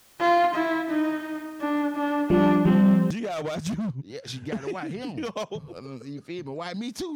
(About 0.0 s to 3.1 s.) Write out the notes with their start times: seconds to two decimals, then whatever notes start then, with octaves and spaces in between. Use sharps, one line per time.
0.20 F4
0.55 E4
0.90 D#4
1.61 D4
1.96 D4
2.30 F3 G3 D4
2.65 F3 G3 C4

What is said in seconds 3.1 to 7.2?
She gotta watch you. Yeah, she got to watch him. Yo. You feel me? Why me too?